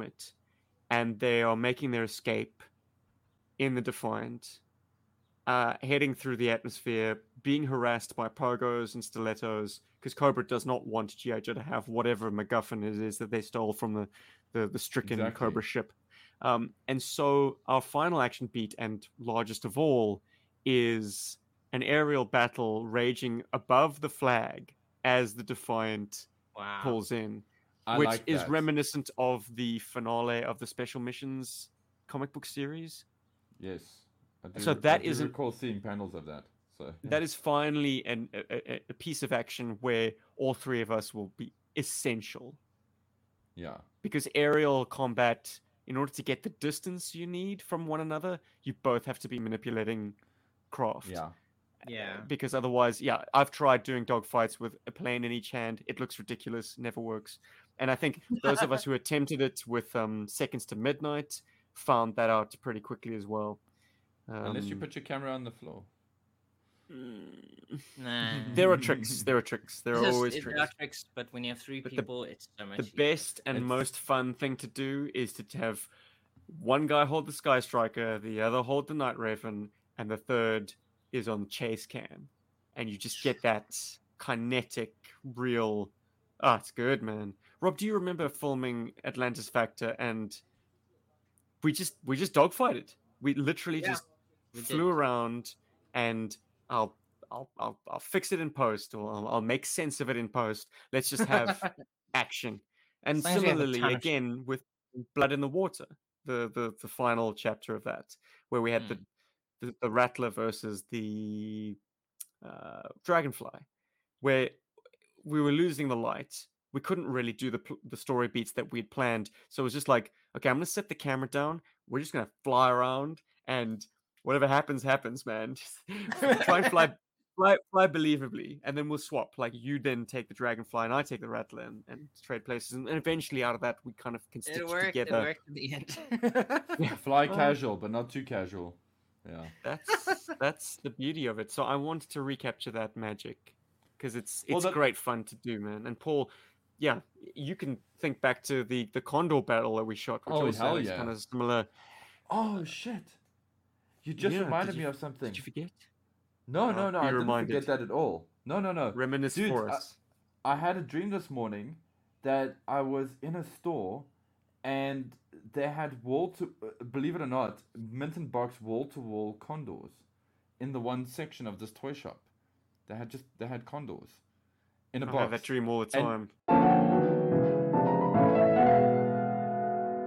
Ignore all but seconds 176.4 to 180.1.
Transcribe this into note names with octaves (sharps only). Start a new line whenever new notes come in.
D3 F3 A#3 C#4 F4 A5
F#5
G5
D#3 F#3 B3
C#3 E3 G#3
C3 F3 G#3 B3 D4 A5
A#5
B5
A2 E3 A3 C#4 F5
E5
B2 G#3 B3 F#5
F5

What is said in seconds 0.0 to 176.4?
it, and they are making their escape in the Defiant, uh, heading through the atmosphere, being harassed by pogos and stilettos, because Cobra does not want GI Joe to have whatever MacGuffin it is that they stole from the the, the stricken Exactly. Cobra ship. Um, and so our final action beat and largest of all is an aerial battle raging above the flag as the Defiant Wow. pulls in, I which like is reminiscent of the finale of the Special Missions comic book series. Yes. I do, So that I do isn't- recall seeing panels of that. So yeah. That is finally an, a, a, a piece of action where all three of us will be essential yeah. because aerial combat, in order to get the distance you need from one another, you both have to be manipulating craft. Yeah. Yeah. Because otherwise, yeah, I've tried doing dogfights with a plane in each hand. It looks ridiculous, never works. And I think those of us who attempted it with um, Seconds to Midnight found that out pretty quickly as well. Unless you Um, put your camera on the floor. Nah. there are tricks. There are tricks. There are There's- always tricks. there are tricks, but when you have three But the- people, it's so much. the easier. best and It's- most fun thing to do is to have one guy hold the Sky Striker, the other hold the Night Raven, and the third is on chase cam, and you just get that kinetic, real. Ah, it's good, man. Rob, do you remember filming Atlantis Factor and we just we just dogfighted. We literally Yeah, just we flew did. around, and I'll. I'll, I'll, I'll fix it in post, or I'll, I'll make sense of it in post. Let's just have action. And As long as we have a similarly, again with Blood in the Water, the the, the final chapter of that, where we had Hmm. the, the the Rattler versus the uh, Dragonfly, where we were losing the light, we couldn't really do the the story beats that we had planned. So it was just like, okay, I'm gonna set the camera down. We're just gonna fly around, and whatever happens, happens, man. Just try and fly, fly, fly believably, and then we'll swap. Like you then take the dragonfly, and I take the rattler, and, and trade places, and, and eventually out of that, we kind of can stitch It worked. It worked in the end. yeah. Fly Oh. casual, but not too casual. Yeah. That's that's the beauty of it. So I wanted to recapture that magic because it's it's Well, that- great fun to do, man. And Paul, yeah, you can think back to the the Condor battle that we shot, which Oh, also hell is yeah. kind of similar. Oh shit! You just Yeah, reminded did me you- of something. Did you forget? No, no, Oh, no. I didn't reminded. forget that at all. No, no, no. Reminisce Dude, for I- us. I had a dream this morning that I was in a store and they had wall to uh, believe it or not, Minton Box wall to wall condors in the one section of this toy shop. They had just they had condors in a I box. I have that dream all the And- time.